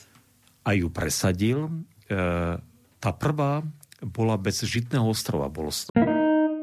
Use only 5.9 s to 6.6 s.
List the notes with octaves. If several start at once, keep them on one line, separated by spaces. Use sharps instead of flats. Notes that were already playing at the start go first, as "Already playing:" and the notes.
A#3
E4
D#4